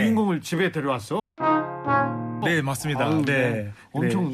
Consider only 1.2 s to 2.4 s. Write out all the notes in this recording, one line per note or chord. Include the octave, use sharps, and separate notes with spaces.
C#3 F3 D#4
A#2 D#3 C#4